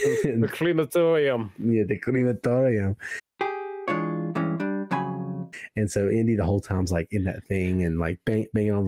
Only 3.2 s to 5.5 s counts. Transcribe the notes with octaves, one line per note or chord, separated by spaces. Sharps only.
G4 G#4
E3 G#3 D4 F4 C#5
G2 E3 G#3 C#4
G3 D4
F2 C#3 F#3 G#5 B5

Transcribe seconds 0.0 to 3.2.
the crematorium. yeah, the crematorium.